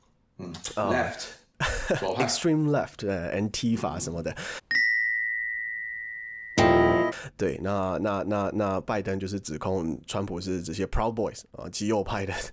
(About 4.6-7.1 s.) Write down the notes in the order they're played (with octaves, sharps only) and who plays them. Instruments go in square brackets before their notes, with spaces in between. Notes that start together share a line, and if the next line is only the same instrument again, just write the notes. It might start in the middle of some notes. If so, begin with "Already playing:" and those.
[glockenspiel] A#6 B6
[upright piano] D#1 G5 [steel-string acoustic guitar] E2 F3 [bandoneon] A#2 E4 D#5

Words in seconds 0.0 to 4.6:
嗯，left，extreme left， 呃，Antifa 什么的，